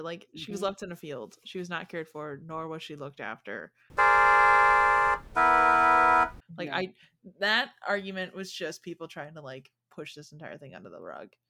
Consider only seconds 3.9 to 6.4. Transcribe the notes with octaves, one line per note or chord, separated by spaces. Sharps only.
G#4 A#4 C5 D5
B3 E4 A#4 B4